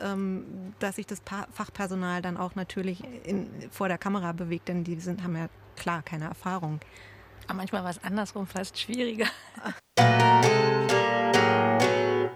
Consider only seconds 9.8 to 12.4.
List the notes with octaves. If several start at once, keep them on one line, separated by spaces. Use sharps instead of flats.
A#2 F#3 A3 B4
A#4
C3 F3 G#3 A4
A#2 G3 A#3
A2 F#3 A#3 G#4
A2 F#3 B3